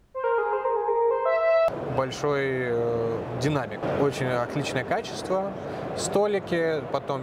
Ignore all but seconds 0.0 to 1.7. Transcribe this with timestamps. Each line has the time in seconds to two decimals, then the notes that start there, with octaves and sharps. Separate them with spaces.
0.14 C5
0.24 A#4
0.38 G#4
0.53 C5
0.65 A#4
0.76 G#4
0.88 A#4
1.11 C5
1.25 E5
1.40 E5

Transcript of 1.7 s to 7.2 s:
большой э, динамик. Очень отличное качество. Столики, потом